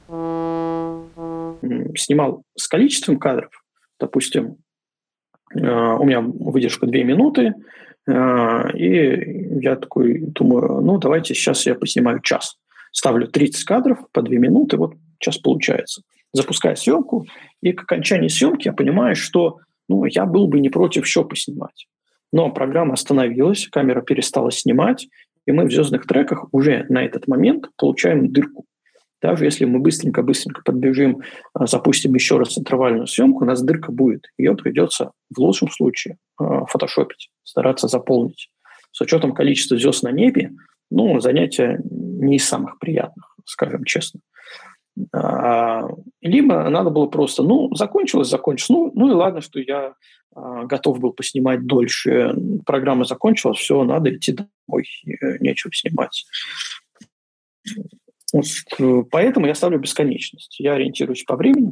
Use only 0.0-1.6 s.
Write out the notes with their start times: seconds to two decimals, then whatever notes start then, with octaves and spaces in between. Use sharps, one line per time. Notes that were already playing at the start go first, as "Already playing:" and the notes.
0.10 E3
1.17 E3